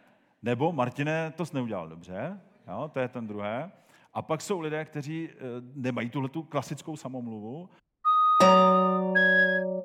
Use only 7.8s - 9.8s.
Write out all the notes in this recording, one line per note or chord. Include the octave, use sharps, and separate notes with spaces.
D#6
F#3 D5 A#5
G#6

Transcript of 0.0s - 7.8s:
Nebo Martine, to jsi neudělal dobře. Jo? To je ten druhé. A pak jsou lidé, kteří eh, nemají tuhle klasickou samomluvu